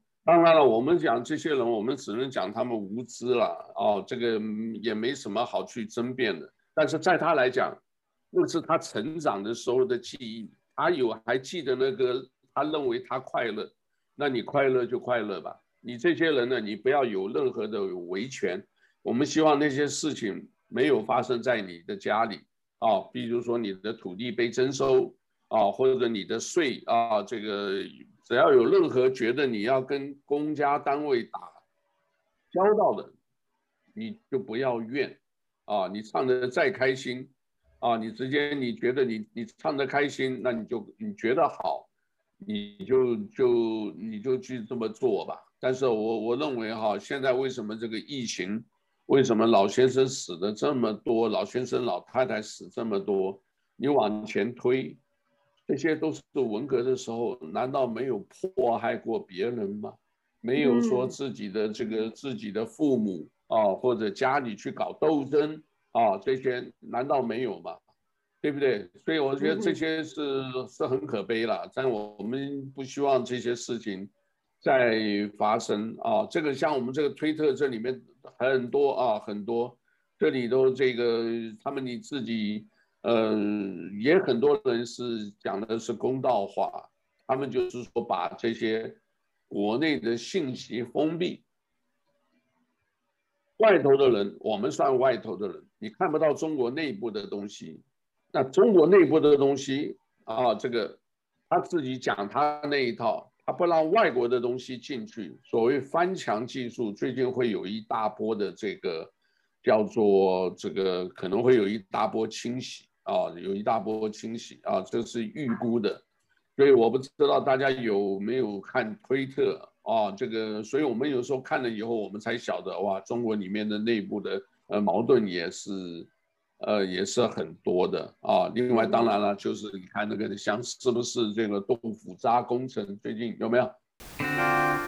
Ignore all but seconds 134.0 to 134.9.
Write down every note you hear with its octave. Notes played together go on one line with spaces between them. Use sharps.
D3 C4 F#4
D4 F4 G5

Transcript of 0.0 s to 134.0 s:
当然了，我们讲这些人，我们只能讲他们无知了哦，这个也没什么好去争辩的。但是在他来讲，那是他成长的时候的记忆，他有还记得那个。他认为他快乐，那你快乐就快乐吧。你这些人呢，你不要有任何的维权。我们希望那些事情没有发生在你的家里啊，比如说你的土地被征收啊，或者你的税啊，这个只要有任何觉得你要跟公家单位打交道的，你就不要怨啊。你唱的再开心啊，你直接你觉得你你唱的开心，那你就你觉得好。你就就你就去这么做吧，但是我我认为哈，现在为什么这个疫情，为什么老先生死的这么多，老先生老太太死这么多？你往前推，这些都是文革的时候，难道没有迫害过别人吗？没有说自己的这个自己的父母啊，或者家里去搞斗争啊，这些难道没有吗？对不对？所以我觉得这些是是很可悲了，但我们不希望这些事情再发生啊。这个像我们这个推特这里面很多啊，很多这里都这个他们你自己，呃，也很多人是讲的是公道话，他们就是说把这些国内的信息封闭，外头的人我们算外头的人，你看不到中国内部的东西。那中国内部的东西啊，这个他自己讲他那一套，他不让外国的东西进去。所谓翻墙技术，最近会有一大波的这个叫做这个可能会有一大波清洗啊，有一大波清洗啊，这是预估的。所以我不知道大家有没有看推特啊，这个，所以我们有时候看了以后，我们才晓得哇，中国里面的内部的呃矛盾也是。呃，也是很多的啊。另外，当然了，就是你看那个像是不是这个豆腐渣工程，最近有没有？